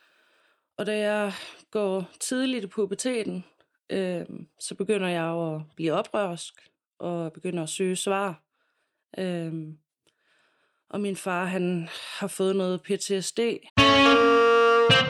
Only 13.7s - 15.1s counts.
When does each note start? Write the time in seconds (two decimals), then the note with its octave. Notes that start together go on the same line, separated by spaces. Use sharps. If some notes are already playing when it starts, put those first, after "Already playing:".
13.78 A3 C#4
14.06 A#3
14.90 C4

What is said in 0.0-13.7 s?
og da jeg går tidligt i puberteten, øhm, så begynder jeg jo at blive oprørsk og begynder at søge svar. Øhm, og min far, han har fået noget PTSD.